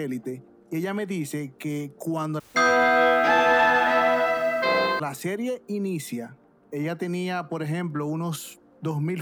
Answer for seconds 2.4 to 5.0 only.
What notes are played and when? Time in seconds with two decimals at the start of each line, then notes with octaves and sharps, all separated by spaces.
2.56 E3 B3 D#6 G6 C7
3.23 A5
3.86 E5
4.62 C2 G2 F3 C5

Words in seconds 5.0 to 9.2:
la serie inicia, ella tenía, por ejemplo, unos 2.000